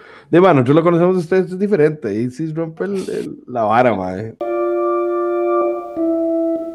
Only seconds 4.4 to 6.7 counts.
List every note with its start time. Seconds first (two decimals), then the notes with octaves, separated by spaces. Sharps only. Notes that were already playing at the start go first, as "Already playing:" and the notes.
4.41 F4 D5
5.97 E4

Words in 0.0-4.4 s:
De bueno, nosotros lo conocemos a ustedes, es diferente. Y sí rompe el, la vara, man.